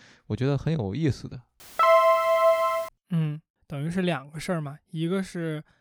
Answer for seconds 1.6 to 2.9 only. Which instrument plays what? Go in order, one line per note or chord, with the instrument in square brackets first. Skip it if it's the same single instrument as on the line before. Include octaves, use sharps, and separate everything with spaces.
[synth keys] E5 C6